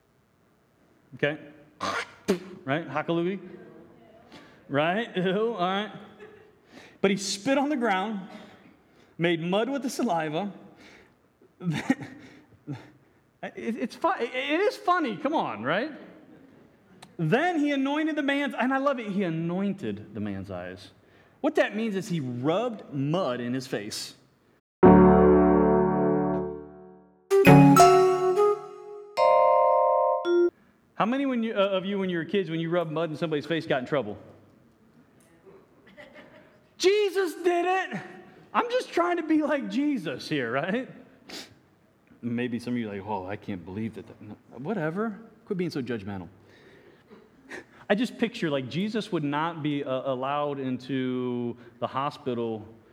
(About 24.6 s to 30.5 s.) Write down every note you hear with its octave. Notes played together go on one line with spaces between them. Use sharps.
D2 F#3
G4
D3 F#3 C#4 D#7
F#4 F5 E6
G#4
C5 D5 D#5 F5 A#5 C6
F4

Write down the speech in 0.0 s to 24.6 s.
Okay? right? Hakalugi? Right? Ew, all right. But he spit on the ground, made mud with the saliva. it's fun. It is funny, come on, right? Then he anointed the man's, and I love it, he anointed the man's eyes. What that means is he rubbed mud in his face.